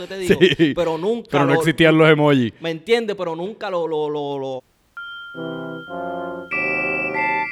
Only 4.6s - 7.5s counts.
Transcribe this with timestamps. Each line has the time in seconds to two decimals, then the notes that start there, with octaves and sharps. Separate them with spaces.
4.97 F6
5.35 C3 E3
5.87 F#2 F3 F4
6.51 D#2 C3 F#3 D6 B6 D7 E7
7.14 A5 B6 C7 E7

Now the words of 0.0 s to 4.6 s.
lo que te digo? Sí, Pero nunca. Pero no lo- existían los emojis. ¿Me entiendes? Pero nunca lo, lo, lo,